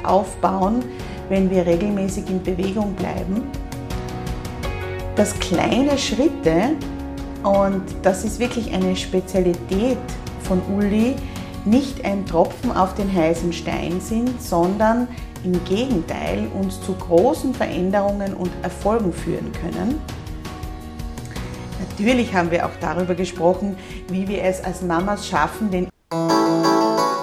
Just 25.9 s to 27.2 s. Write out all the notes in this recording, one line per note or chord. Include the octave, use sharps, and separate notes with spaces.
E3
A3 C#4 E4 G4
E3
A3 C#4 E4 G4
A3
C#4 F#4 B4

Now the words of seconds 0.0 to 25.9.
aufbauen, wenn wir regelmäßig in Bewegung bleiben, dass kleine Schritte und das ist wirklich eine Spezialität von Uli, nicht ein Tropfen auf den heißen Stein sind, sondern im Gegenteil uns zu großen Veränderungen und Erfolgen führen können. natürlich haben wir auch darüber gesprochen, wie wir es als Mamas schaffen, den